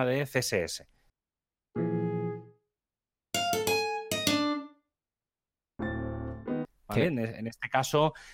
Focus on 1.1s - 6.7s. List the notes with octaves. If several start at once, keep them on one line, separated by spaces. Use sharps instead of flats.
A#2 E3 F3 G#4
F5
A4
G#5
D#5
D4
D1 A2 C4 A6
D#3 B3 D#4